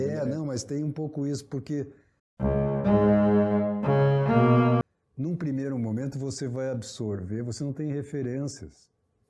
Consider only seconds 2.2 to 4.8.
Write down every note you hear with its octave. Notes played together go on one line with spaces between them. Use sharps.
C#2
G#2 G#3
C#3
B2 A#3